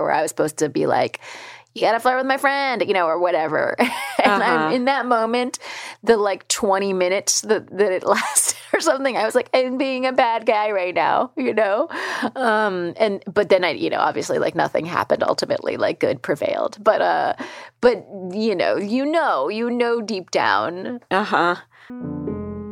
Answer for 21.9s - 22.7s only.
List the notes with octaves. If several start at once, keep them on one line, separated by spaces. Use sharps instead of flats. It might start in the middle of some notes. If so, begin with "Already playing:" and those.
Already playing: B3
F2 D3
F1 G#3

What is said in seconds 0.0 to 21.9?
where I was supposed to be like, you gotta flirt with my friend, you know, or whatever. and uh-huh. in that moment, the like 20 minutes that, that it lasted or something, I was like, I'm being a bad guy right now, you know? Um, and, but then I, you know, obviously like nothing happened ultimately, like good prevailed. But, uh, but, you know, you know, you know deep down. Uh huh.